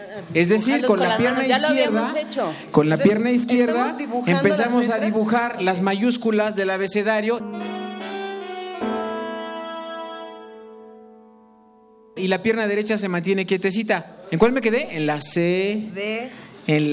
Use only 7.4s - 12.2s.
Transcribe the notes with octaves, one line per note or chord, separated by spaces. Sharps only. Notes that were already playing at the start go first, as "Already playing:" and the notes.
Already playing: G#3 A#3
F4
B3 D#4 F#4
F#4
D4 E4 G4
F#4
F4
G3 A3 B3 C4 E4